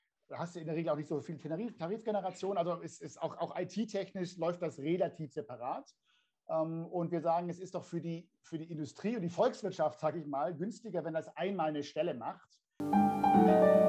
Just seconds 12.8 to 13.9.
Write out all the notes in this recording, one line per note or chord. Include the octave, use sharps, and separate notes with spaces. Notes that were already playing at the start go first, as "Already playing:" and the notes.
Already playing: G2 D3 G3
G2 D3 G3 G5
G5
A2 F#3 A3 F#5
D#5
D5